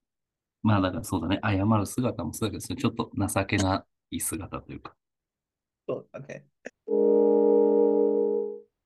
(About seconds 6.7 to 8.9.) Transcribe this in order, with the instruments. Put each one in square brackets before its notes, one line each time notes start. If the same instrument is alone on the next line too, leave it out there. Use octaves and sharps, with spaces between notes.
[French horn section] G#3 D4 G#4 A#4